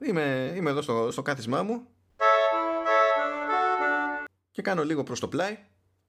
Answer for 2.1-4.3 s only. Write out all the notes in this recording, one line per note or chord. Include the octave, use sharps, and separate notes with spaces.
A4 C#5 E5
E4
A4 C#5 E5
D4
F#4 A4
D4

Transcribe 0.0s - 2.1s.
Είμαι, είμαι εδώ στο, στο κάθισμά μου